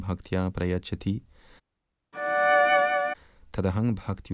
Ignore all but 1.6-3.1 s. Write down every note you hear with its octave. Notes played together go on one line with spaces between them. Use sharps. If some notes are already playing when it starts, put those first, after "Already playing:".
D5 F#5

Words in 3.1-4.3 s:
tadahang bhakti